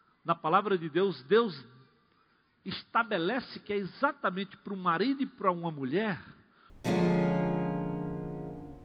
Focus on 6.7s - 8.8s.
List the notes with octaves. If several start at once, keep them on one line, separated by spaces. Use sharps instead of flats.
D3 F3 G#3 A#3 C#4 F4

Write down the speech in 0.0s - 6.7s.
na palavra de Deus, Deus estabelece que é exatamente para um marido e para uma mulher